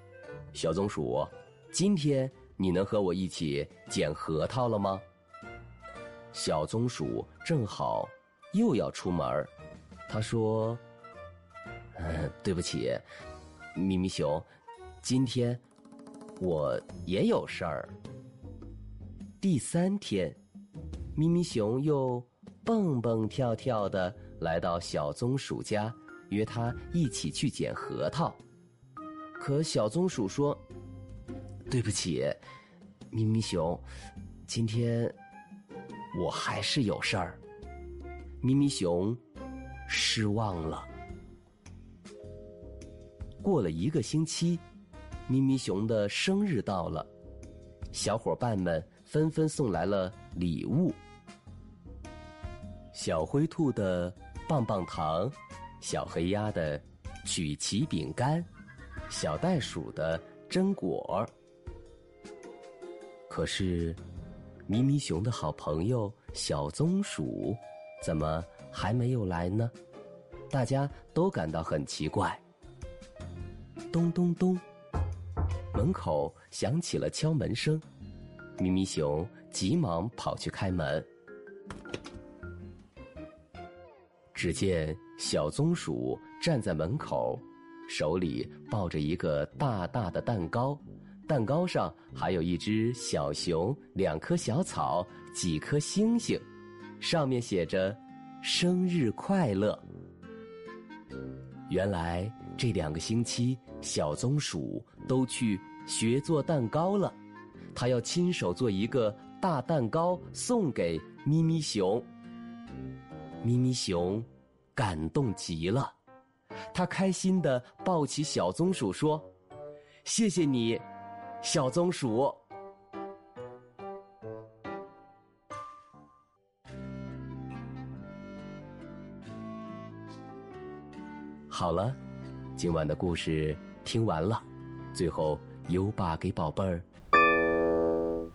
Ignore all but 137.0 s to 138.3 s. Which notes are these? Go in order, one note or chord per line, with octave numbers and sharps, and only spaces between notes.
E2 D6 A6 D#7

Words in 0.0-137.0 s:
小棕鼠，今天你能和我一起捡核桃了吗？小棕鼠正好又要出门他说：“嗯，对不起，咪咪熊，今天我也有事儿。”第三天，咪咪熊又蹦蹦跳跳的来到小棕鼠家。约他一起去捡核桃，可小棕鼠说：“对不起，咪咪熊，今天我还是有事儿。”咪咪熊失望了。过了一个星期，咪咪熊的生日到了，小伙伴们纷纷送来了礼物：小灰兔的棒棒糖。小黑鸭的曲奇饼干，小袋鼠的榛果。可是，咪咪熊的好朋友小棕鼠怎么还没有来呢？大家都感到很奇怪。咚咚咚，门口响起了敲门声，咪咪熊急忙跑去开门。只见小棕鼠站在门口，手里抱着一个大大的蛋糕，蛋糕上还有一只小熊、两棵小草、几颗星星，上面写着“生日快乐”。原来这两个星期，小棕鼠都去学做蛋糕了，它要亲手做一个大蛋糕送给咪咪熊。咪咪熊感动极了，他开心的抱起小棕鼠说：“谢谢你，小松鼠。”好了，今晚的故事听完了，最后优爸给宝贝儿